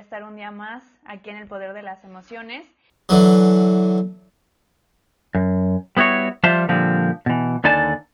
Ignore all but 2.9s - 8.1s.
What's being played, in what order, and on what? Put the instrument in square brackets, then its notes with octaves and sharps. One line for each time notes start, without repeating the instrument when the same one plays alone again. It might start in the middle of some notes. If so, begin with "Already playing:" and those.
[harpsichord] D3 E3 F#3
[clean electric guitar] F#2
G3 B3 E4 F#4 C#5
F3 G3 F4 C5 E5 A5
A#2 D3 F3 G3 C4
B2 E3
D#2 D3 D#4 D5 G#5 A5